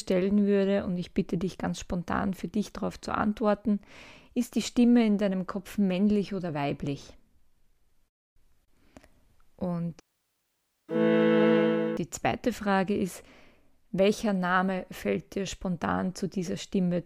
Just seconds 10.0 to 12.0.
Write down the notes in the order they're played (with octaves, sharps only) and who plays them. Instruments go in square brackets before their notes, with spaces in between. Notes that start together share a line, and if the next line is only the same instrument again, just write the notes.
[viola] E3 A3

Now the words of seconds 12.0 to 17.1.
die zweite Frage ist, welcher Name fällt dir spontan zu dieser Stimme,